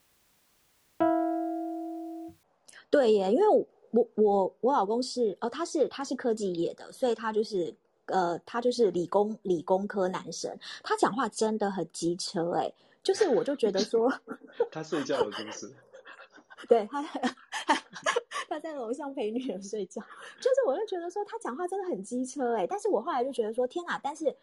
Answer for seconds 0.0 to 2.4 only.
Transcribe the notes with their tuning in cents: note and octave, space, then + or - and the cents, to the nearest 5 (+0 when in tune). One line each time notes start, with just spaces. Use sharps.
E4 -10 F5 +0